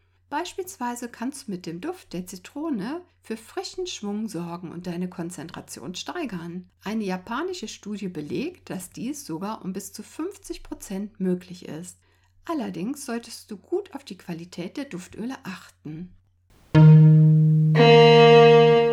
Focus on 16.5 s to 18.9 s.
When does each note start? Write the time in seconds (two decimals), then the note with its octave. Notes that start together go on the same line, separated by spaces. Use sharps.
16.75 D#3
17.76 A#3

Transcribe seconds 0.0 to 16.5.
Beispielsweise kannst du mit dem Duft der Zitrone für frischen Schwung sorgen und deine Konzentration steigern. Eine japanische Studie belegt, dass dies sogar um bis zu 50 Prozent möglich ist. Allerdings solltest du gut auf die Qualität der Duftöle achten.